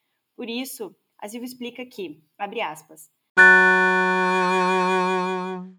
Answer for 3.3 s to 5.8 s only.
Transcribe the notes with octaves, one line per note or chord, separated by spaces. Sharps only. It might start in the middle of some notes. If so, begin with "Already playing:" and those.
F#3 F#6 A6